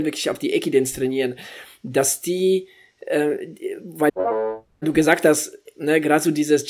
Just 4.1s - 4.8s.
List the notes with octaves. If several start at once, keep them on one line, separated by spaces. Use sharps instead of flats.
F#2
A#3
A2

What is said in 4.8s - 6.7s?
du gesagt hast, ne, gerade so dieses